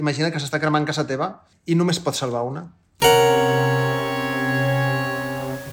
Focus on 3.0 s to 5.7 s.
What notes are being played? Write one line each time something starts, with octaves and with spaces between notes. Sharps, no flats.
C3 C4 C#4 A#4 C#5 F#5